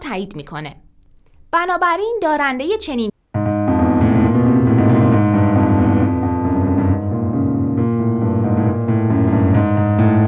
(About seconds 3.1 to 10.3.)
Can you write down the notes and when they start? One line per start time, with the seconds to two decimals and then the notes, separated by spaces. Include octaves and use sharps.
3.34 G#2
3.46 G#2
3.67 F2
3.79 E2
4.01 A2
4.15 A2
4.23 A#2
4.34 B2
4.45 C3
4.56 B2
4.67 A2
4.78 G#2
4.89 A#2
5.00 A#2
5.12 G#2
5.34 G2
5.56 F2
5.78 E2
6.00 F2
6.23 F2
6.45 F#2
6.55 G2
6.67 F#2
6.78 G2
6.89 G#2
7.11 A#2
7.33 C#3
7.77 A#2
7.99 A2
8.21 G2
8.44 G#2
8.57 A2
8.66 A#2
8.88 A2
9.10 F#2
9.27 F#2
9.32 G2
9.55 G#2
9.77 G#2
9.99 A2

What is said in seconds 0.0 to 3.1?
تایید می‌کنه. بنابراین دارنده چنین